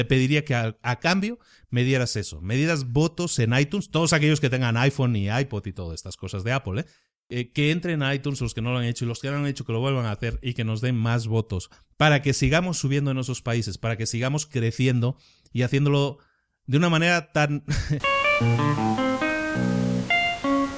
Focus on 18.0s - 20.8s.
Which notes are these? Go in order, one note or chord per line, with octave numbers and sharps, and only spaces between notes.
C#5
D5
A#2
D3
A2
C4
D#4
B1
F5
C#4